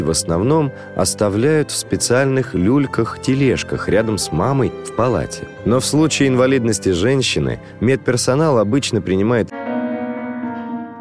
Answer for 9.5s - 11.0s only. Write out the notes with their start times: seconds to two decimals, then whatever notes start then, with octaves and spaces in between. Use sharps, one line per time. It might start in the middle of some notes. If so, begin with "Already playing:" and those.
Already playing: A#3 C#4
9.66 B3 D#4
9.92 B3
10.17 B3
10.43 A#3
10.69 A#3